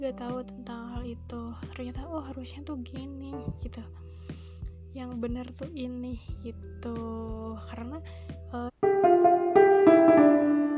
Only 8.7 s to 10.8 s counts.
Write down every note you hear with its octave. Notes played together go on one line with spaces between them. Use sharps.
G4
F4
F4
G4
E4
E4
D4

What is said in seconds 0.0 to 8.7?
gak tahu tentang hal itu. Ternyata oh harusnya tuh gini gitu. Yang benar tuh ini gitu. Karena uh,